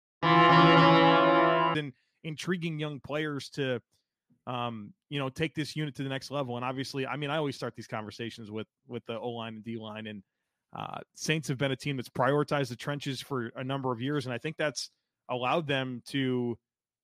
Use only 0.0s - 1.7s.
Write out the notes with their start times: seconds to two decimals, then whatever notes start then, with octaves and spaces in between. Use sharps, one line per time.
0.23 E3 F4
0.49 E3 C#4
0.76 E3 C#4
1.03 F4
1.30 E4
1.57 E4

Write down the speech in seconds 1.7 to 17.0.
and intriguing young players to, um, you know, take this unit to the next level. And obviously, I mean, I always start these conversations with with the O line and D line, and uh, Saints have been a team that's prioritized the trenches for a number of years, and I think that's allowed them to